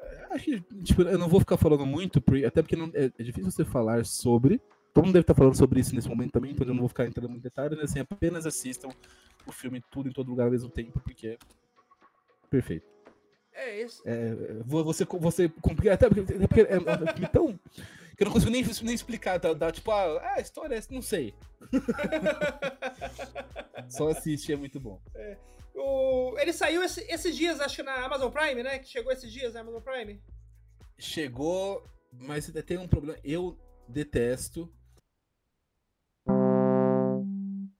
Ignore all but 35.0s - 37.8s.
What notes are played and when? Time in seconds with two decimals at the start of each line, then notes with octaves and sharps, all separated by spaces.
36.29 C3 G3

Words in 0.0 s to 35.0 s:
acho que tipo, eu não vou ficar falando muito, até porque não- é, é difícil você falar sobre. Todo mundo deve estar falando sobre isso nesse momento também, então eu não vou ficar entrando muito em detalhes, mas assim, apenas assistam o filme tudo em todo lugar ao mesmo tempo, porque é perfeito. É isso. É, vo- você, você complica até porque, até porque é, é um filme tão que eu não consigo nem, nem explicar, tá, dá, tipo, ah, a história é essa, não sei. Só assiste, é muito bom. O, ele saiu esse- esses dias, acho que na Amazon Prime, né? Que chegou esses dias na Amazon Prime. Chegou, mas tem um problema, eu detesto,